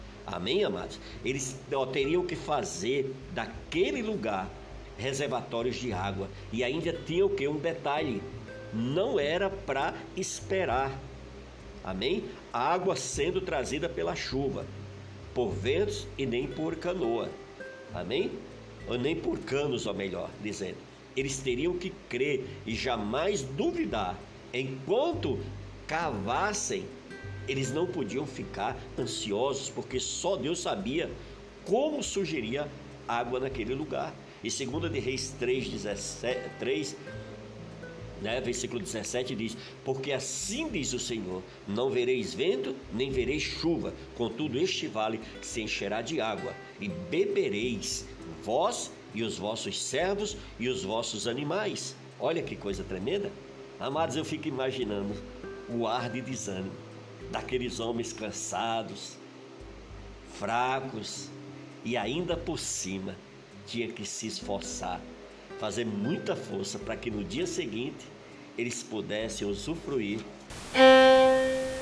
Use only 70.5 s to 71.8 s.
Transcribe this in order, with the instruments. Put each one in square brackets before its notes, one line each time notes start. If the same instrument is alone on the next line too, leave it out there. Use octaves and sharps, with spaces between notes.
[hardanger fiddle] C4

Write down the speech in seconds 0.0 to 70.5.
Amém, amados? Eles ó, teriam que fazer daquele lugar reservatórios de água. E ainda tinha o que? Um detalhe: não era para esperar. Amém? A água sendo trazida pela chuva, por ventos e nem por canoa. Amém? Ou nem por canos, ou melhor dizendo. Eles teriam que crer e jamais duvidar. Enquanto cavassem, eles não podiam ficar ansiosos, porque só Deus sabia como surgiria água naquele lugar. E 2 de Reis 3, 17, 3 né, versículo 17 diz: Porque assim diz o Senhor: Não vereis vento, nem vereis chuva, contudo, este vale se encherá de água, e bebereis, vós e os vossos servos e os vossos animais. Olha que coisa tremenda. Amados, eu fico imaginando o ar de desânimo daqueles homens cansados, fracos e ainda por cima tinha que se esforçar, fazer muita força para que no dia seguinte eles pudessem usufruir